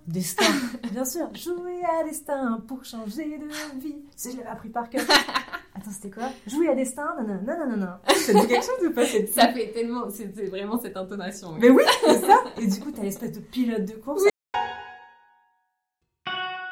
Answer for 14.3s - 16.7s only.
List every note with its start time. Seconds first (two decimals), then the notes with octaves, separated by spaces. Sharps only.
14.54 F#5 G#5 A#5
16.27 F#4 F#5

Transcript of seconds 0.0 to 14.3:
destin, bien sûr, jouer à destin pour changer de vie. Si je l'avais appris par cœur. Attends, c'était quoi? Jouer à destin, nanana, nanana. Ça te dit quelque chose ou pas cette Ça fait tellement. C'était vraiment cette intonation. oui. Mais oui, c'est ça. Et du coup, t'as l'espèce de pilote de course, Oui.